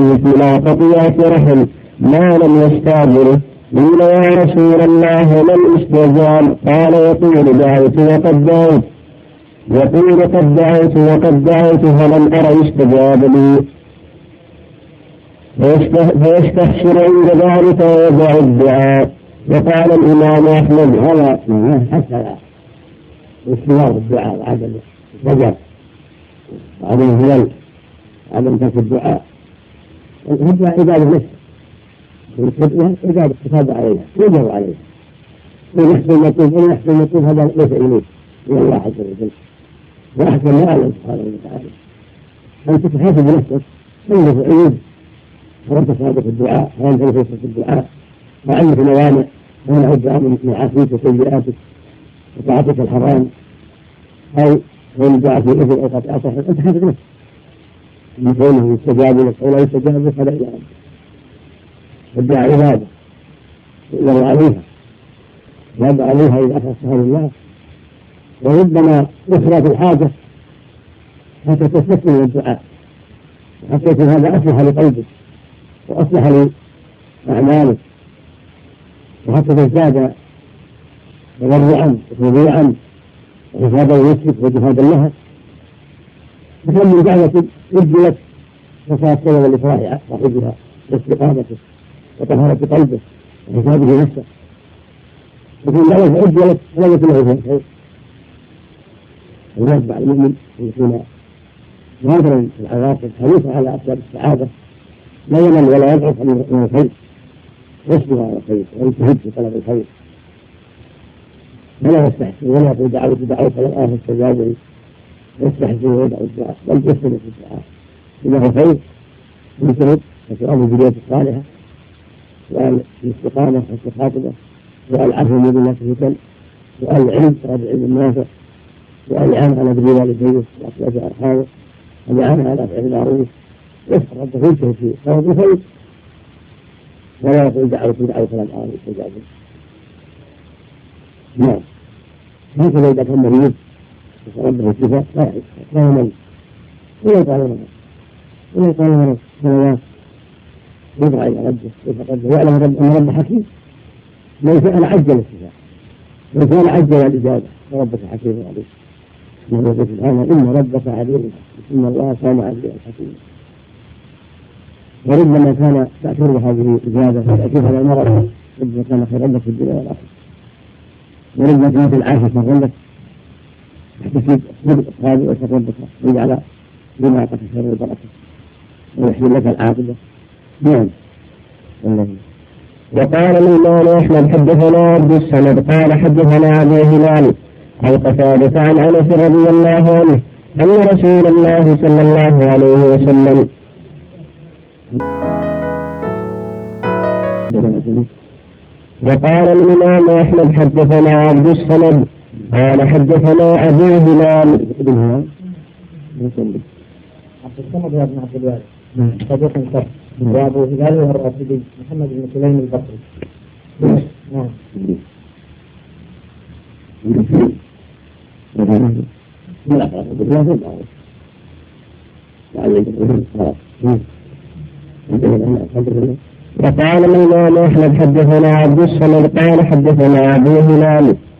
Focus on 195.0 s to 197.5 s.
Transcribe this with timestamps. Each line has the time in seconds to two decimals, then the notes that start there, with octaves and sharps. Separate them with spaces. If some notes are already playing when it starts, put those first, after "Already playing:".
Already playing: E2 C#3 E3 G#3 B4
195.21 E2 C#3 E3 G#3 D#5
195.42 D#5
195.62 B4
196.02 A2 F#3 A3 A4
196.83 A2 F#3 A3 B4
197.03 D#5
197.23 C#5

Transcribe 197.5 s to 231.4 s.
وقال الإمام أحمد حدثنا عبد الصمد قال حدثنا أبو هلال. عبد الصمد بن عبد الوارث صديق كف وأبو هلال هو الرافدي محمد بن سليم البصري. نعم. وقال الإمام أحمد حدثنا عبد الصمد قال حدثنا أبو هلال.